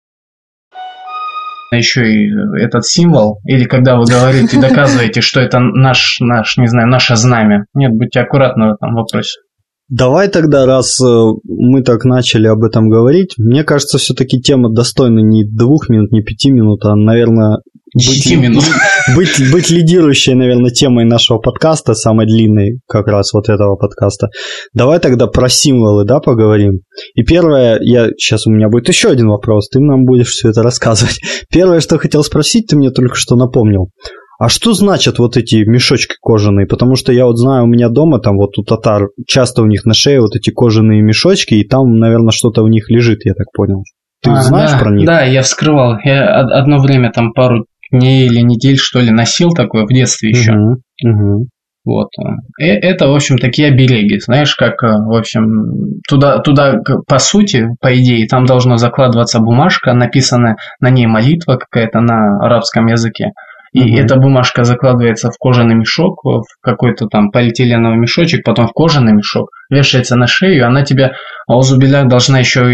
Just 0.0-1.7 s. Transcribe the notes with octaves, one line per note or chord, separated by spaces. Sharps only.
F#5
D#6